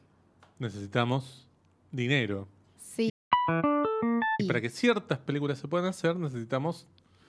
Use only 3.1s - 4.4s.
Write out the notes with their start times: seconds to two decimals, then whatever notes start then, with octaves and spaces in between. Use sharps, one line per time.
3.33 B5
3.48 E3
3.64 D4
3.85 A4
4.02 A#3
4.22 A5